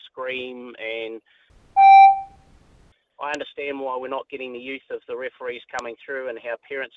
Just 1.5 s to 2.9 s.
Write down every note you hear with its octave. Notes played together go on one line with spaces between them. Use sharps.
G5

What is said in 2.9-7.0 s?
I understand why we're not getting the youth of the referees coming through and how parents